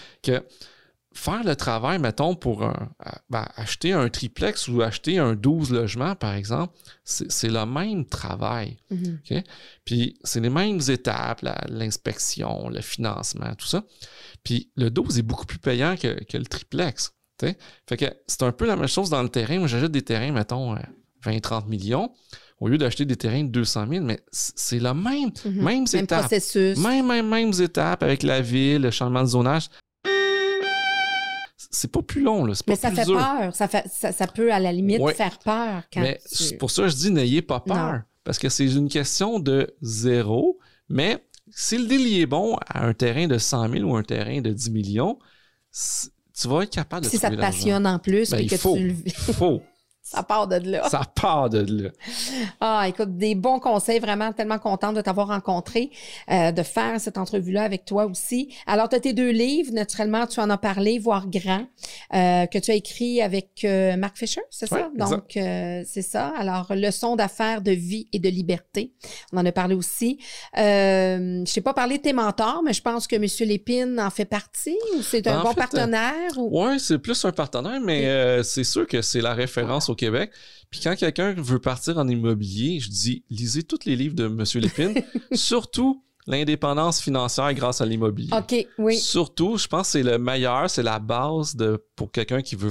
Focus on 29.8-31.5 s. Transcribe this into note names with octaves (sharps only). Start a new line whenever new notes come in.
G4 A#6
G5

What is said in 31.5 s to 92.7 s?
C'est pas plus long, là. Mais ça fait peur. Ça, fait, ça, peut, à la limite, faire peur. Quand mais pour ça, je dis, n'ayez pas peur. Parce que c'est une question de zéro, mais si le deal est bon à un terrain de 100 000 ou un terrain de 10 millions, tu vas être capable de Si ça te passionne en plus, ben, que faut, tu le... faut. Ça part de là. Ça part de là. Ah, écoute, des bons conseils, vraiment tellement contente de t'avoir rencontré, euh, de faire cette entrevue-là avec toi aussi. Alors, tu as tes deux livres, naturellement, tu en as parlé, Voir grand, euh, que tu as écrit avec euh, Marc Fisher, c'est ça? Donc, c'est ça. Alors, leçon d'affaires, de vie et de liberté. On en a parlé aussi. Euh, je t'ai pas parlé de tes mentors, mais je pense que M. Lépine en fait partie ou c'est un bon partenaire? Ou... Oui, c'est plus un partenaire, mais c'est sûr que c'est la référence au Québec. Puis quand quelqu'un veut partir en immobilier, je dis lisez tous les livres de M. Lépine, surtout l'indépendance financière grâce à l'immobilier. OK, oui. Surtout, je pense que c'est le meilleur, c'est la base de pour quelqu'un qui veut